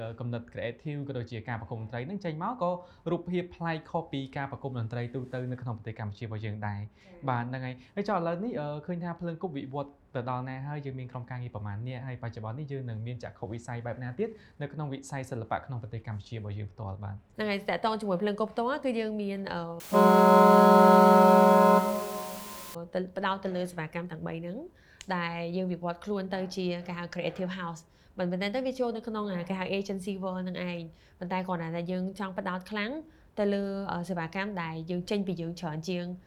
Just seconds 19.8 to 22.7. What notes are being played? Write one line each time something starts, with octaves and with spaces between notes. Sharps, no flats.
F#3 G#3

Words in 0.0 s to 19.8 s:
គំនិត creative ក៏ដូចជាការប្រគំតន្ត្រីហ្នឹងចេញមកក៏ រូបភាពប្លែកខុសពីការប្រគំតន្ត្រីទូទៅនៅក្នុងប្រទេសកម្ពុជារបស់យើងដែរបាទហ្នឹងហើយហើយចុះឥឡូវនេះអឺឃើញថាភ្លើងគប់វិវត្តទៅដល់ណាហើយយើងមានក្រុមការងារប្រមាណនេះហើយបច្ចុប្បន្ននេះយើងនឹងមានចក្ខុវិស័យបែបណាទៀតនៅក្នុងវិស័យសិល្បៈក្នុងប្រទេសកម្ពុជារបស់យើងផ្ទាល់បាទហ្នឹងហើយតកតងជាមួយភ្លើងគប់ផ្ទាល់គឺយើងមានអឺ